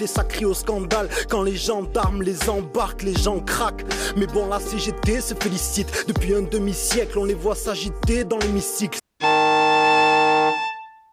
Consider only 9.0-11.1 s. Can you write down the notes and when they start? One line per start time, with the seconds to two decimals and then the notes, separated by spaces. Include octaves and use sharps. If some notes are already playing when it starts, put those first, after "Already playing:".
9.22 D#3 A5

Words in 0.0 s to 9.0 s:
et ça crie au scandale quand les gendarmes les embarquent, les gens craquent. Mais bon, la CGT se félicite. Depuis un demi-siècle, on les voit s'agiter dans l'hémicycle.